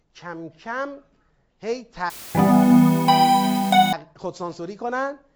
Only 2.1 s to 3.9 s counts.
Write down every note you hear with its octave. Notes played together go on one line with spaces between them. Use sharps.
E3 G3 B3
G5 B5
F#5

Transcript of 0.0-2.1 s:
کم کم هی